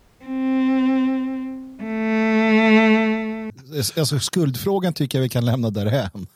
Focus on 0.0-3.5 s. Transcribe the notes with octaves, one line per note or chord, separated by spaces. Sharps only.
C4
A3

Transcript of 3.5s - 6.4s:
alltså, skuldfrågan tycker jag vi kan lämna därhän.